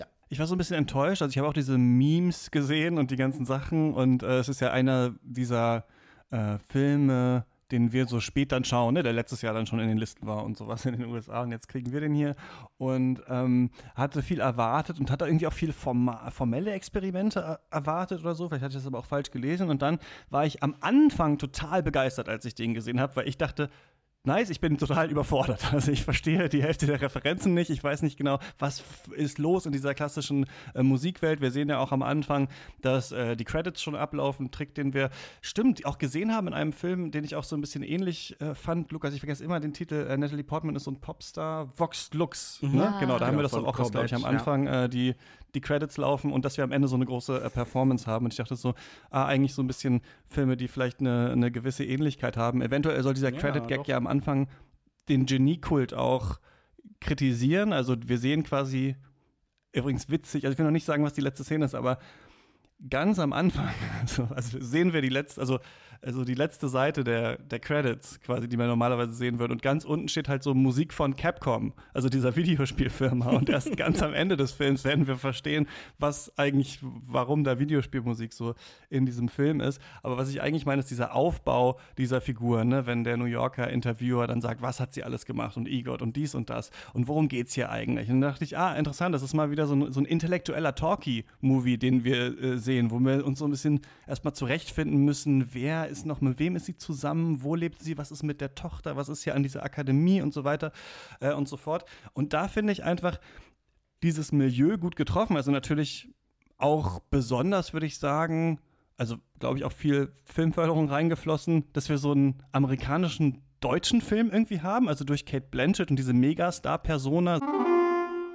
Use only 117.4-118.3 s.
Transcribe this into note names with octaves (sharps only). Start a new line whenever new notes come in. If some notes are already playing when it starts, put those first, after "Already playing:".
C#4
D4
G4
B3
F4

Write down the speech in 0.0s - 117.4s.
Ja. Ich war so ein bisschen enttäuscht. Also ich habe auch diese Memes gesehen und die ganzen Sachen. Und äh, es ist ja einer dieser äh, Filme, den wir so spät dann schauen, ne, der letztes Jahr dann schon in den Listen war und sowas in den USA und jetzt kriegen wir den hier. Und ähm, hatte viel erwartet und hatte irgendwie auch viel formelle Experimente erwartet oder so, vielleicht hatte ich das aber auch falsch gelesen. Und dann war ich am Anfang total begeistert, als ich den gesehen habe, weil ich dachte, nice, ich bin total überfordert. Also ich verstehe die Hälfte der Referenzen nicht. Ich weiß nicht genau, was ist los in dieser klassischen äh, Musikwelt. Wir sehen ja auch am Anfang, dass äh, die Credits schon ablaufen. Trick, den wir stimmt auch gesehen haben in einem Film, den ich auch so ein bisschen ähnlich äh, fand. Lukas, ich vergesse immer den Titel. Äh, Natalie Portman ist so ein Popstar. Vox Lux. Mhm. Ne? Genau, da haben wir das auch, glaube ich, am Anfang ja. äh, die die Credits laufen und dass wir am Ende so eine große äh, Performance haben. Und ich dachte so, ah, eigentlich so ein bisschen Filme, die vielleicht eine, eine gewisse Ähnlichkeit haben. Eventuell soll dieser Credit-Gag ja am Anfang den Geniekult auch kritisieren. Also wir sehen quasi, übrigens witzig, also ich will noch nicht sagen, was die letzte Szene ist, aber ganz am Anfang, also, also, sehen wir die letzte, also, also die letzte Seite der, der Credits quasi, die man normalerweise sehen würde. Und ganz unten steht halt so Musik von Capcom, also dieser Videospielfirma. Und erst ganz am Ende des Films werden wir verstehen, was eigentlich, warum da Videospielmusik so in diesem Film ist. Aber was ich eigentlich meine, ist dieser Aufbau dieser Figur, ne? wenn der New Yorker Interviewer dann sagt, was hat sie alles gemacht und EGOT und dies und das und worum geht's hier eigentlich? Und dann dachte ich, ah, interessant, das ist mal wieder so ein, so ein intellektueller Talkie-Movie, den wir äh, sehen, wo wir uns so ein bisschen erstmal zurechtfinden müssen, wer ist noch, mit wem ist sie zusammen, wo lebt sie, was ist mit der Tochter, was ist hier an dieser Akademie und so weiter äh, und so fort. Und da finde ich einfach dieses Milieu gut getroffen. Also natürlich auch besonders, würde ich sagen, also glaube ich auch viel Filmförderung reingeflossen, dass wir so einen amerikanischen deutschen Film irgendwie haben, also durch Kate Blanchett und diese Megastar-Persona.